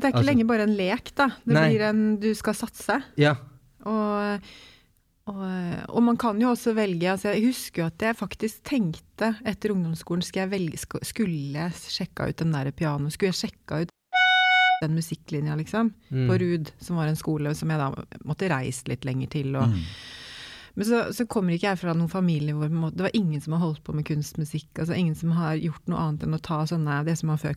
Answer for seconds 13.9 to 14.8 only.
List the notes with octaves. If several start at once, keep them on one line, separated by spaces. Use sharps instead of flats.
F#5